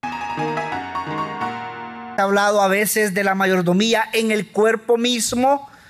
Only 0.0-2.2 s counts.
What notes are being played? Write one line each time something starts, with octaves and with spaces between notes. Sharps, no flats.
E2 G#5
A#5
G#5
A#5
D#3 A#3 G#5
A#5
E5 G#5
F#2 F#5 A#5
A#5 C#6
D#3 G#3
A#5 C#6
A#2 F#5 A#5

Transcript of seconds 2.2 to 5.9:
ha hablado a veces de la mayordomía en el cuerpo mismo,